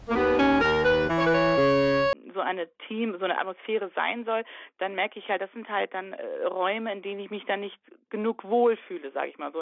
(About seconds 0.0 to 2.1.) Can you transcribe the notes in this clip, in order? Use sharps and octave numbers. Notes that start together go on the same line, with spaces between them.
A#3
D#2 B3
C#4
D#2 A#4
B4
E3
C#5
B4
C#5
C#3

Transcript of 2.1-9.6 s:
so eine Team, so eine Atmosphäre sein soll, dann merke ich halt, das sind halt dann äh, Räume, in denen ich mich dann nicht genug wohlfühle, sage ich mal so.